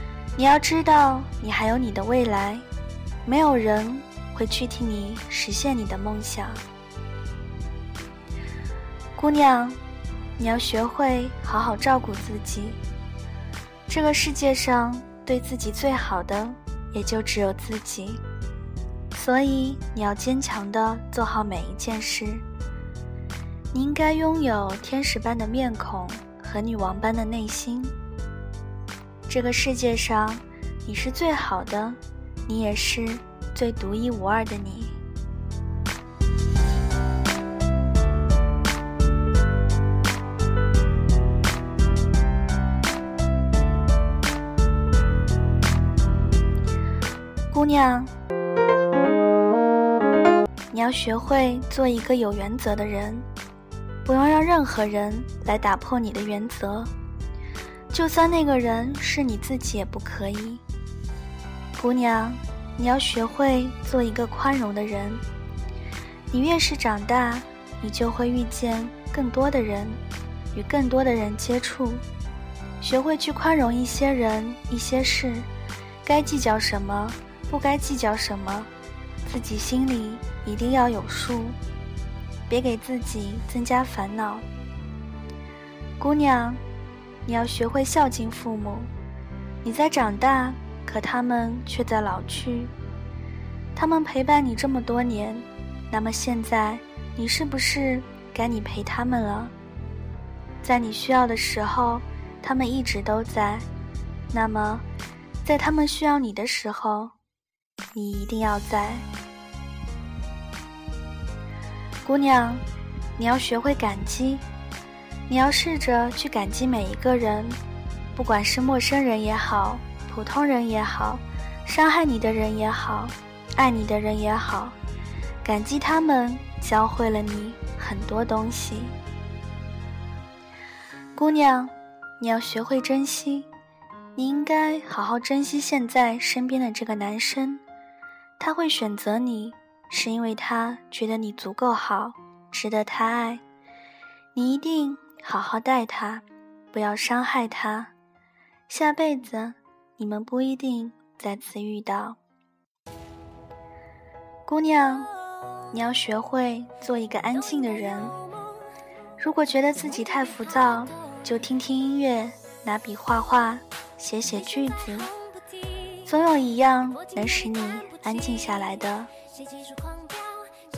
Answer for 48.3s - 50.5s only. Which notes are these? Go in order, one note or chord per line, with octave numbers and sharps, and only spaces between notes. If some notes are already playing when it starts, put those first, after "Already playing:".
Already playing: F3 G4
A#4
C5
C#4
G#3 D#4
A#3
G#3 C#4
D#4
F4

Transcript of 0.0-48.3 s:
你要知道，你还有你的未来，没有人会去替你实现你的梦想。姑娘，你要学会好好照顾自己。这个世界上对自己最好的，也就只有自己。所以你要坚强的做好每一件事。你应该拥有天使般的面孔和女王般的内心。这个世界上，你是最好的，你也是最独一无二的你。姑娘，